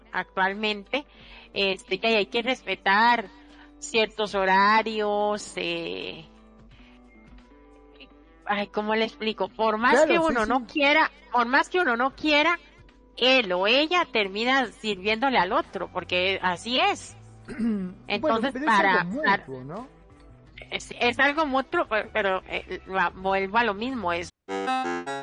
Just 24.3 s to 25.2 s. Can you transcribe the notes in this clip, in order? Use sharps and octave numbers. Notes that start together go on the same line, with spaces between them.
G2
C4
F2
C#3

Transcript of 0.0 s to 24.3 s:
actualmente, este que hay que respetar ciertos horarios, eh, ay, ¿cómo le explico? Por más que uno no quiera, por más que uno no quiera, él o ella termina sirviéndole al otro, porque así es. Entonces, para, es, algo mutuo, pero, eh, vuelvo a lo mismo, es